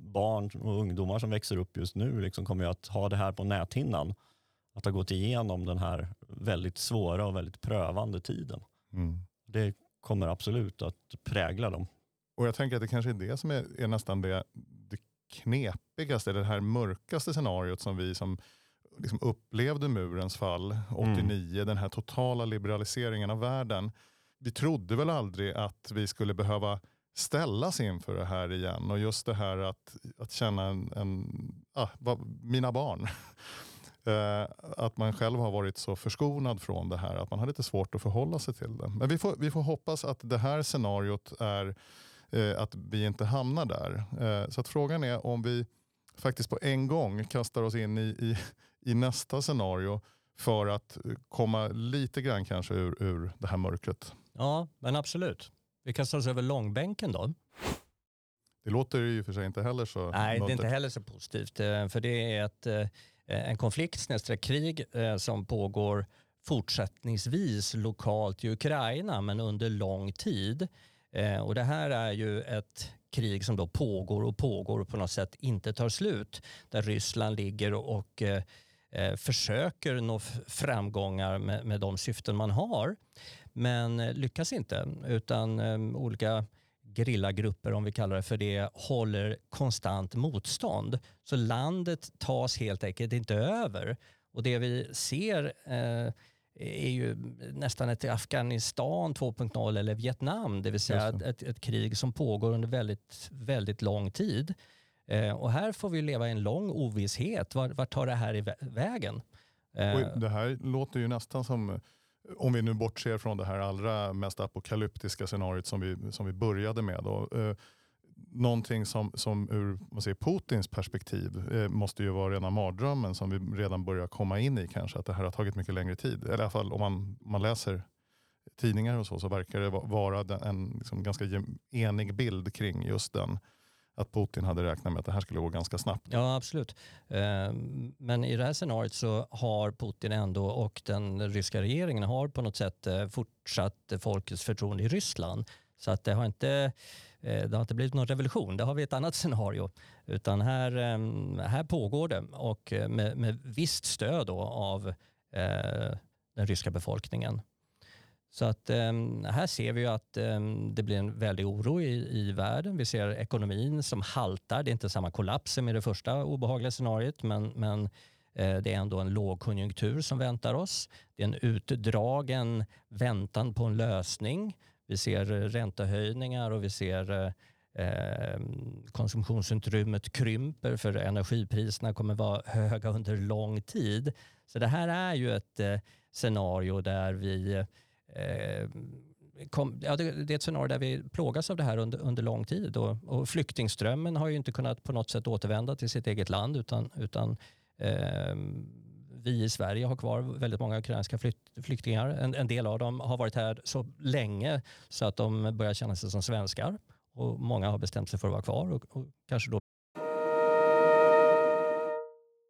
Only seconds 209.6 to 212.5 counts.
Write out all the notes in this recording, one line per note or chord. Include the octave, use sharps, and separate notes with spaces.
A#4 D#5